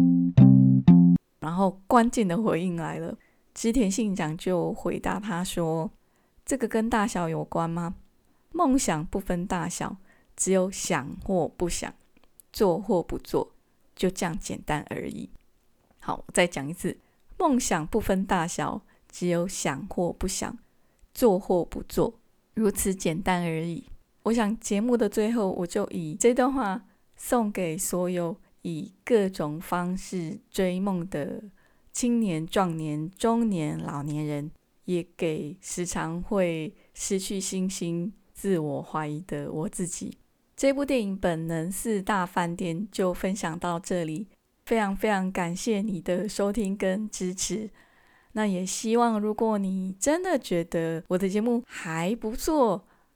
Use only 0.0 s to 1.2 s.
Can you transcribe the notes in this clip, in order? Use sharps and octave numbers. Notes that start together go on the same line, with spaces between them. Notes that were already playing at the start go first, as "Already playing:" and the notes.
Already playing: F3 C4
C3 G3 C4
F3 C4